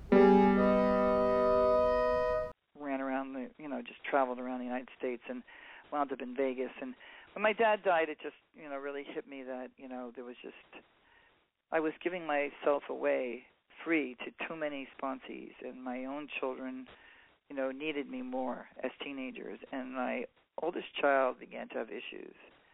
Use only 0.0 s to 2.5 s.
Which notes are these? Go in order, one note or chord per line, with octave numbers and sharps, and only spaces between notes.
G3 B3 G#4
B4 D#5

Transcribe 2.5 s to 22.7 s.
ran around the you know just traveled around the United States and wound up in Vegas. And when my dad died it just you know really hit me that you know there was just I was giving myself away free to too many sponsees and my own children you know needed me more as teenagers. And my oldest child began to have issues